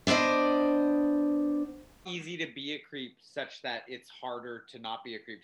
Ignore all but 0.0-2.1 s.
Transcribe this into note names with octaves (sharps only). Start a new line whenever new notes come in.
B3 D4 C5 D5 D#5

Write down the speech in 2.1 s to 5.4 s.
easy to be a creep such that it's harder to not be a creep.